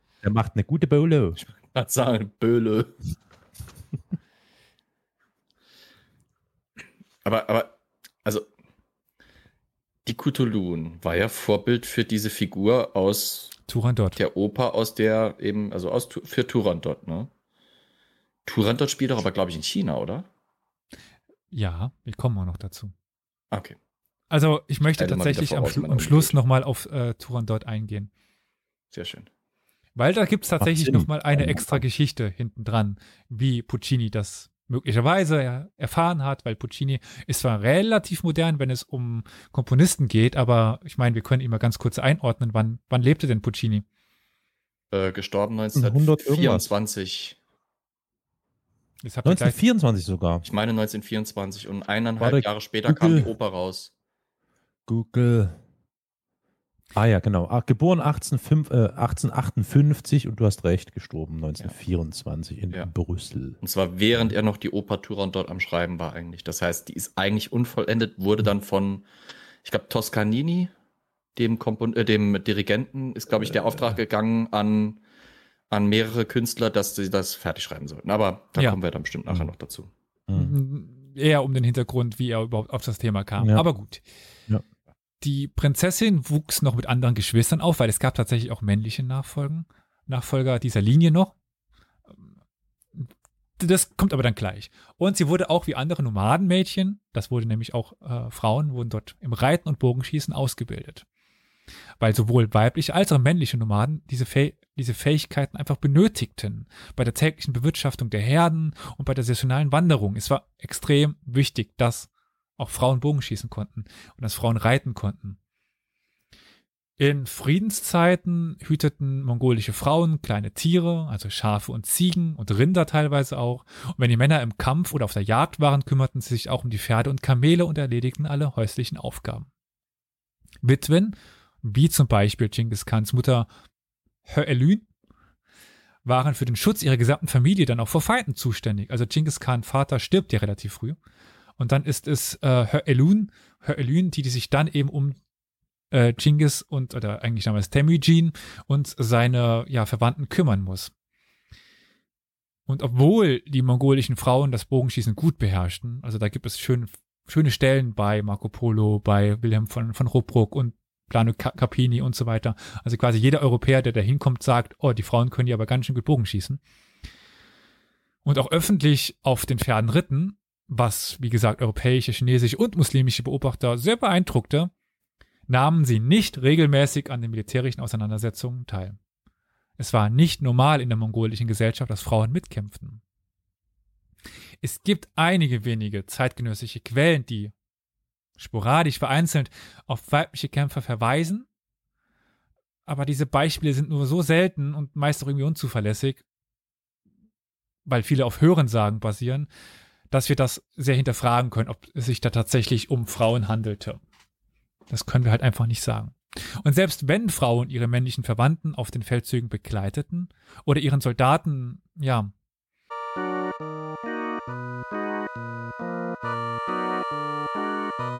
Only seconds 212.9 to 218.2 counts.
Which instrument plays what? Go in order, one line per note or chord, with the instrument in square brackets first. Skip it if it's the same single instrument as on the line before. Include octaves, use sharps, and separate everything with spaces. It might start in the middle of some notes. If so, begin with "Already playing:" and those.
Already playing: [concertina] A#4 D5
[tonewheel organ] F#3 D4 F#4
[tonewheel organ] D#3 [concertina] A#4 D5
[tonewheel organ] A#3 D#4 F#4
[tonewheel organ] B2 [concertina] B4 D#5
[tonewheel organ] G#3 D#4 F#4
A#2
F3 A#3
[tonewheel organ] A#2 [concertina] A#4 D5
[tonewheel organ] F#3 B3 D#4 F#4
D3
G#3 D4 F#4
[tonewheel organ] B2 [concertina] B4 D#5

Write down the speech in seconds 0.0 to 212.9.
Der macht eine gute Polo. Ich kann sagen, Polo. aber, aber, also, die Cthulhu war ja Vorbild für diese Figur aus Turandot. Der Oper aus der eben, also aus für Turandot, ne? Turandot spielt doch aber, glaube ich, in China, oder? Ja, wir kommen auch noch dazu. Okay. Also ich möchte tatsächlich am, am Schluss nochmal auf äh, Turandot eingehen. Sehr schön. Weil da gibt es tatsächlich nochmal eine extra Geschichte hinten dran, wie Puccini das möglicherweise erfahren hat, weil Puccini ist zwar relativ modern, wenn es um Komponisten geht, aber ich meine, wir können ihn mal ganz kurz einordnen, wann, wann lebte denn Puccini? Äh, gestorben 1924. 1924 sogar. Ich meine 1924 und eineinhalb Jahre später Google. kam die Oper raus. Google. Ah ja, genau. Ach, geboren 18, äh, 1858 und du hast recht, gestorben 1924 ja. in ja. Brüssel. Und zwar während er noch die Oper Turan dort am Schreiben war eigentlich. Das heißt, die ist eigentlich unvollendet, wurde dann von, ich glaube, Toscanini, dem, Kompon äh, dem Dirigenten, ist, glaube ich, der Auftrag gegangen an, an mehrere Künstler, dass sie das fertig schreiben sollten. Aber da ja. kommen wir dann bestimmt nachher noch dazu. Mhm. Eher um den Hintergrund, wie er überhaupt auf das Thema kam. Aber gut. Ja. Die Prinzessin wuchs noch mit anderen Geschwistern auf, weil es gab tatsächlich auch männliche Nachfolgen, Nachfolger dieser Linie noch. Das kommt aber dann gleich. Und sie wurde auch wie andere Nomadenmädchen, das wurde nämlich auch äh, Frauen, wurden dort im Reiten und Bogenschießen ausgebildet. Weil sowohl weibliche als auch männliche Nomaden diese, Fäh diese Fähigkeiten einfach benötigten. Bei der täglichen Bewirtschaftung der Herden und bei der saisonalen Wanderung. Es war extrem wichtig, dass auch Frauen Bogen schießen konnten und dass Frauen reiten konnten. In Friedenszeiten hüteten mongolische Frauen kleine Tiere, also Schafe und Ziegen und Rinder teilweise auch. Und wenn die Männer im Kampf oder auf der Jagd waren, kümmerten sie sich auch um die Pferde und Kamele und erledigten alle häuslichen Aufgaben. Witwen, wie zum Beispiel Genghis Khans Mutter Höelün, waren für den Schutz ihrer gesamten Familie dann auch vor Feinden zuständig. Also Genghis Khan Vater stirbt ja relativ früh. Und dann ist es äh, Hörelun, Hörelun, die, die sich dann eben um äh, Genghis und, oder eigentlich damals Temujin und seine ja, Verwandten kümmern muss. Und obwohl die mongolischen Frauen das Bogenschießen gut beherrschten, also da gibt es schön, schöne Stellen bei Marco Polo, bei Wilhelm von, von Ruppruck und Plano Capini und so weiter. Also quasi jeder Europäer, der da hinkommt, sagt, oh, die Frauen können ja aber ganz schön gut Bogenschießen. Und auch öffentlich auf den Pferden ritten, was, wie gesagt, europäische, chinesische und muslimische Beobachter sehr beeindruckte, nahmen sie nicht regelmäßig an den militärischen Auseinandersetzungen teil. Es war nicht normal in der mongolischen Gesellschaft, dass Frauen mitkämpften. Es gibt einige wenige zeitgenössische Quellen, die sporadisch vereinzelt auf weibliche Kämpfer verweisen, aber diese Beispiele sind nur so selten und meist auch irgendwie unzuverlässig, weil viele auf Hörensagen basieren, dass wir das sehr hinterfragen können, ob es sich da tatsächlich um Frauen handelte. Das können wir halt einfach nicht sagen. Und selbst wenn Frauen ihre männlichen Verwandten auf den Feldzügen begleiteten oder ihren Soldaten, ja,